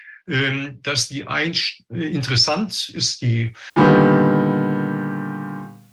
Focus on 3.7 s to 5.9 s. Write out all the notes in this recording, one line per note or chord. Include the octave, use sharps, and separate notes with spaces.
A#2 D3 D#3 G3 B3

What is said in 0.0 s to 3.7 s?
dass die ein, äh, interessant ist, die,